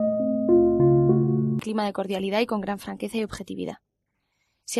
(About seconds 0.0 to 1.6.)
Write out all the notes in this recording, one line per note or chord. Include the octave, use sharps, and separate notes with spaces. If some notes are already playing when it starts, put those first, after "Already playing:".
Already playing: A3 D#5
C4
C#2 F4
C#3 F4
A3 F#4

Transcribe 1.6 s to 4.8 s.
clima de cordialidad y con gran franqueza y objetividad. Se